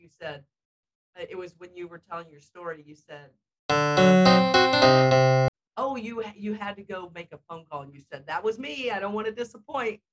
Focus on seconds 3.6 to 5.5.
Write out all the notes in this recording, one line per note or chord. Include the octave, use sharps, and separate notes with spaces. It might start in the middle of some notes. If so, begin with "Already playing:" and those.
D3
F#3
C4 D#4
C4 F#4
D4
C3 D#4
C3